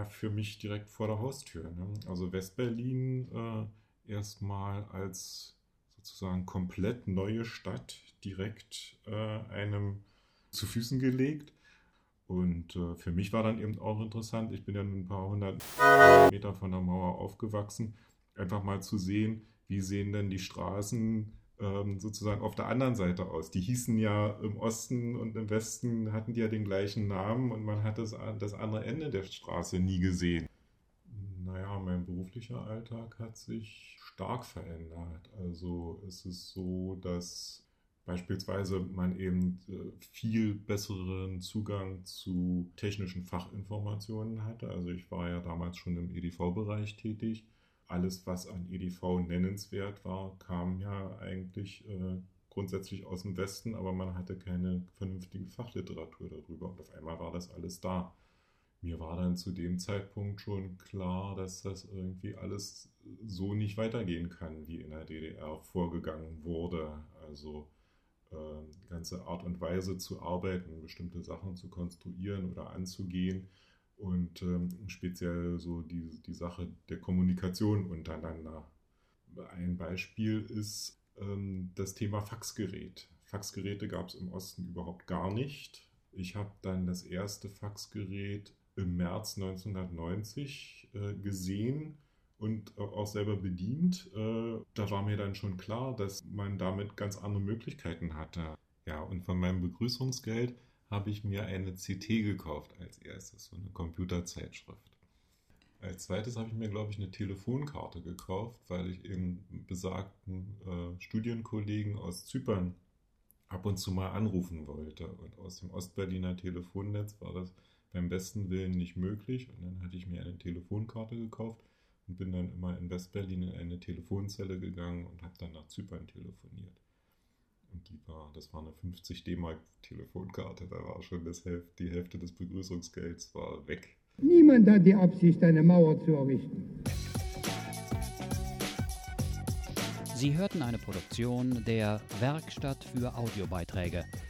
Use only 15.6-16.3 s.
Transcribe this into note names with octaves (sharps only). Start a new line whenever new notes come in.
C#3 B4 D#5
F#2 B4 D#5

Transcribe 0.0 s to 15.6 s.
für mich direkt vor der Haustür. Ne? Also Westberlin äh, erstmal als sozusagen komplett neue Stadt direkt äh, einem zu Füßen gelegt. Und äh, für mich war dann eben auch interessant, ich bin ja ein paar hundert